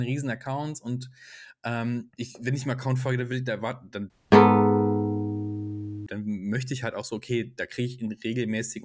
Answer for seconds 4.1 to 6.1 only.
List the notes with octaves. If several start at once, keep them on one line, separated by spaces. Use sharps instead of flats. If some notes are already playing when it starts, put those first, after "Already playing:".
G#2 B3 A4 A#4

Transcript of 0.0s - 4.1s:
riesen Accounts und ähm, ich, wenn ich einem Account folge, dann, will ich, da, dann,